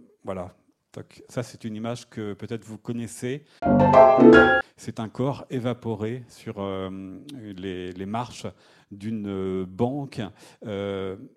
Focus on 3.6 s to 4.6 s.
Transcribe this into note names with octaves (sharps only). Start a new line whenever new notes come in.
G1 F5
C5 A5
G#4 D#5 E5 G5 C6 D6
C#3 B3 E4 F4 A4
C5 G5 F6 G#6